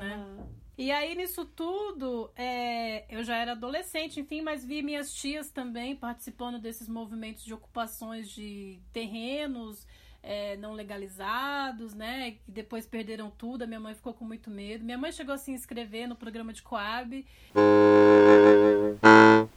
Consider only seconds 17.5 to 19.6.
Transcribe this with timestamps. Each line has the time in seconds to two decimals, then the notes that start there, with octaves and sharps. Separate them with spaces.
17.57 G#2
19.04 A2